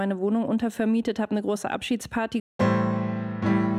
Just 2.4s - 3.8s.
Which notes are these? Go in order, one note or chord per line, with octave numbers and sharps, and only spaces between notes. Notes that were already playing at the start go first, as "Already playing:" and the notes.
A2 E3 G3 C5
A2 E3 G3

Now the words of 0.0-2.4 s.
meine Wohnung untervermietet, habe eine große Abschiedsparty